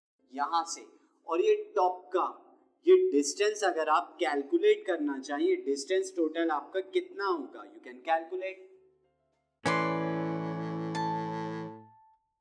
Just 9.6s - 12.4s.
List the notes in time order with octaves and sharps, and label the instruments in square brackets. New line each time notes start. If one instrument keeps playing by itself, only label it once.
[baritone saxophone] A2 [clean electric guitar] E3 C#4 [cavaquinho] B4 D5 C6
[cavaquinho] A5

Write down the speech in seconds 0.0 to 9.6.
यहाँ से, और ये टॉप का, ये डिस्टेंस अगर आप कैलकुलेट करना चाहिए डिस्टेंस टोटल आपका कितना होगा? यू कैन कैलकुलेट